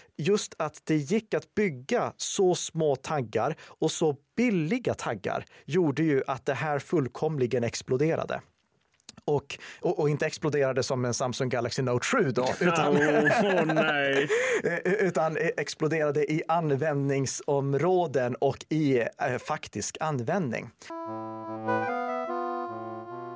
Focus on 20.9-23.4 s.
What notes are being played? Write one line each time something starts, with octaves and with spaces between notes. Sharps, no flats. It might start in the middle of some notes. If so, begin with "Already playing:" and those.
Already playing: E4
A2
A2
B4
G5
B3 F5
E5
B3 F4
A2
B2